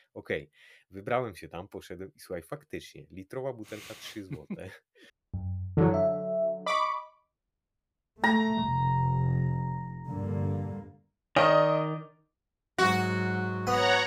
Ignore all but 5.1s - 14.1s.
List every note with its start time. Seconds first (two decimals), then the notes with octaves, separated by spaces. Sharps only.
5.34 F#2
5.77 F#2 D3 E3 F#3
5.94 E5
6.66 D#5 B5 C#6 D6
8.24 A3 A#5
8.63 F1
10.08 G2 D3 A#3
11.36 D#3 D5 D#5 A#5
12.78 G#2 F#3 F#4
13.67 B3 C#5 F#5 A#5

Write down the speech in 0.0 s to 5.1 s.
Okej, okay. wybrałem się tam, poszedłem i słuchaj, faktycznie, litrowa butelka 3 złote.